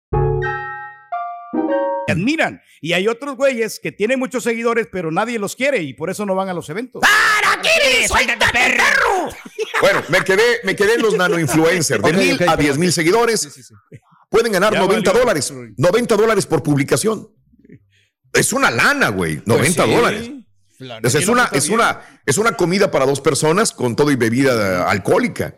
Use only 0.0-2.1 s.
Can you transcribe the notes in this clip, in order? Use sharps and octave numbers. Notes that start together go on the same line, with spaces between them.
G#1 C#3 F#4 G#4 A4 G#5
G#5 E6 G6 A#6
F5 D6
B3 D#4 E4 G4 G5
C#5 A#5 G6